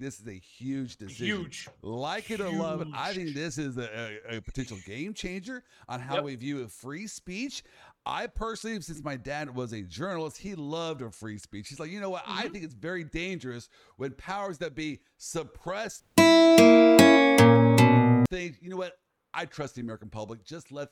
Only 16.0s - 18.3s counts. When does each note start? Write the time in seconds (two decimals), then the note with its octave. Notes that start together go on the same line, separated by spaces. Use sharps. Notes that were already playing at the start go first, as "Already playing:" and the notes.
16.18 E4
16.58 A#3
16.99 C#4
17.38 A#2
17.78 B2